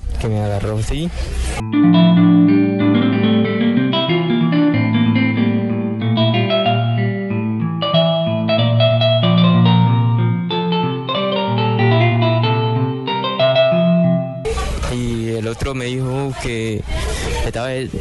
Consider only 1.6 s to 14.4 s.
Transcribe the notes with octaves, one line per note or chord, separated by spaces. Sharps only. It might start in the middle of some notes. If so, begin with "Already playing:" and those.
Already playing: A2
D4
F3
E4
A2 D4
G3
A2 D4
A#3
C4
G3
A3
G3 A3
A#3
C3 C4
E4
E3 F4
A#3
E3
D4
A2 C4
A#3
A2
C4
G3 A#3
A2
A#2 A3
E4
G3 F4
E5
A#2 F5
G3
A2
E3
D5
E3 E5
A2
E5
A#2 D5
E5
A#2
E5
F3 D5
D5
C5
A#2
A#4
C3
F3
F3 A4
A4
C3
C5
G3 D5
C5
A#4
A#2
A4
A#2 G4
E4
F4
A#2
E4
C3 A4
C3
G3 A#4
C5
C3 E5
E5
F3
C3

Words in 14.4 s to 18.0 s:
Y el otro me dijo que estaba